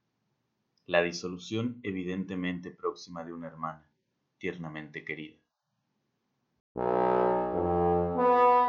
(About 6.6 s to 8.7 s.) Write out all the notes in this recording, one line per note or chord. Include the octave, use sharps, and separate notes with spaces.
B1
F2
B3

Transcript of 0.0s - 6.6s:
la disolución evidentemente próxima de una hermana, tiernamente querida.